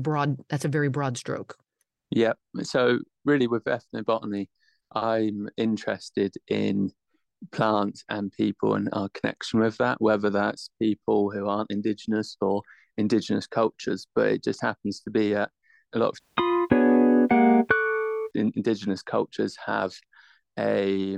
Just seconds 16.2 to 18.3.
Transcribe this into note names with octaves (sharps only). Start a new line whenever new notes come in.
F4 B5 C6 D#6
B3 D4 F#4 G#4 C#5
G#3 A#3 G4 F#5
A4 C#6 D6 F#6